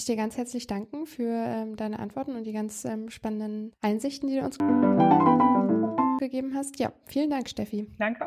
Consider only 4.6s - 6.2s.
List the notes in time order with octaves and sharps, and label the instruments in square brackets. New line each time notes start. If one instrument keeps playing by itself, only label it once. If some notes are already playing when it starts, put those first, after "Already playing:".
Already playing: [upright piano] G2
B3
G3
E3 G5
G2 F#5 A5
C6
B3 G5 B5
C4 G5 B5
G3
A2
E4
C4 A5 C6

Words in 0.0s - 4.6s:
ich dir ganz herzlich danken für ähm, deine Antworten und die ganz ähm, spannenden Einsichten, die du uns